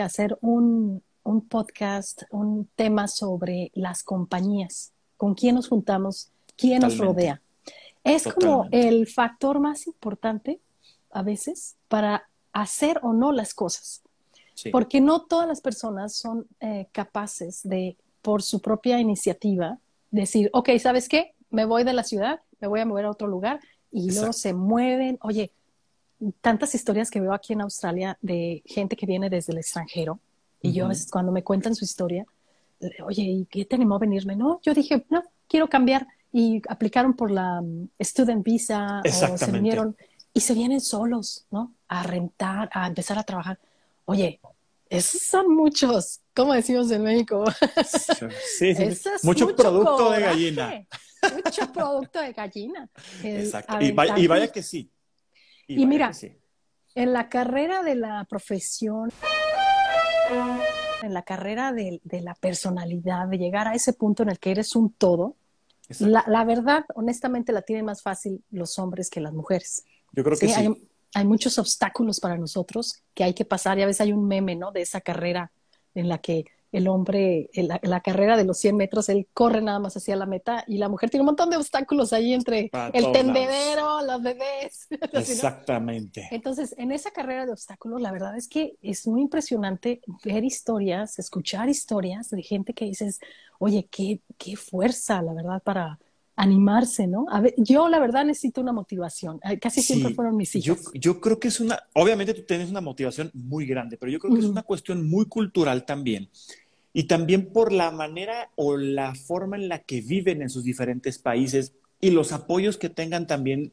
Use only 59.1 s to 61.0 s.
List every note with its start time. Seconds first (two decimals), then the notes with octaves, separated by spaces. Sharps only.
59.24 D#5
59.57 G5
59.91 E5
60.29 B3
60.62 D#5